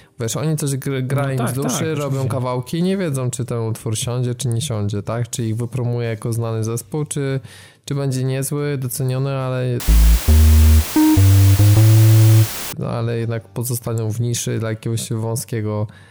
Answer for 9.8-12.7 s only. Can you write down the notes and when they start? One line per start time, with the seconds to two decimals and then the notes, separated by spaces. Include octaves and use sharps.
9.88 A1
10.28 D#2
10.96 D#4
11.17 G2
11.59 G#2
11.76 A2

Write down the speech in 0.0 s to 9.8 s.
Wiesz, oni coś no im tak, z duszy, tak, robią kawałki i nie wiedzą, czy ten utwór siądzie, czy nie siądzie, tak? Czy ich wypromuje jako znany zespół, czy, czy będzie niezły, doceniony, ale,